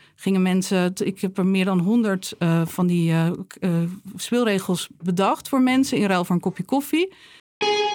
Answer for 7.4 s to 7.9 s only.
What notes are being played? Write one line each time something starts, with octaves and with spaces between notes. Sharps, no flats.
G#4